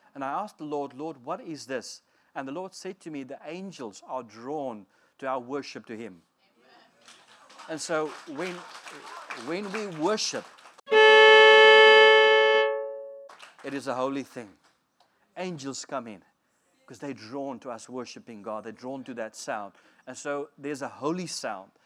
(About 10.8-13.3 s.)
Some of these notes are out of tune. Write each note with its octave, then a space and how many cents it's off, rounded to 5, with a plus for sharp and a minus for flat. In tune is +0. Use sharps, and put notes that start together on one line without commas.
A4 -20 C#5 +0